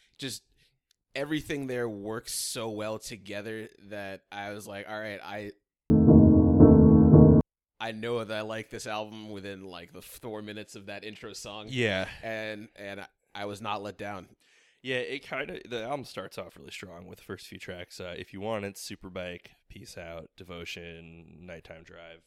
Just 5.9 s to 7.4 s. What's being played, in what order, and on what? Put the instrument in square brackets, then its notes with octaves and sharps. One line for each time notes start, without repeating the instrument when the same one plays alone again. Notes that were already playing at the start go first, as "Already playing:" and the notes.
Already playing: [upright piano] F1 D#2 D#3 A3
F1 D#2 D#3 A3
F1 D#2 D#3 A3
F1 D#2 D#3 A3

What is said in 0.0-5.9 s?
just everything there works so well together that i was like all right i